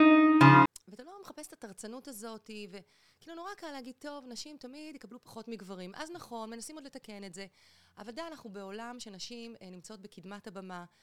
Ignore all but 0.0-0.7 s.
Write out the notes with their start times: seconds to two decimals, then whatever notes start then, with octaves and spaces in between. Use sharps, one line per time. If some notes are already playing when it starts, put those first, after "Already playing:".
Already playing: D#4
0.41 C#3 F3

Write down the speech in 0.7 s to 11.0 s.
ואתה לא מחפש את התרצנות הזאת, וכאילו נורא קל להגיד, טוב, נשים תמיד יקבלו פחות מגברים. אז נכון, מנסים עוד לתקן את זה. אבל די, אנחנו בעולם שנשים אה, נמצאות בקדמת הבמה,